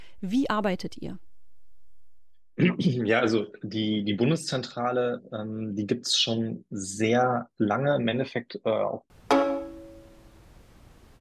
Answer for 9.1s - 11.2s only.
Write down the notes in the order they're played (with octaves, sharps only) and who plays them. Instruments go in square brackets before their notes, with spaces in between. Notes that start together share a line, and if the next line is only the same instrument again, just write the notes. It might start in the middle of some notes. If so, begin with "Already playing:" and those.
[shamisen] C#4 E4 C#5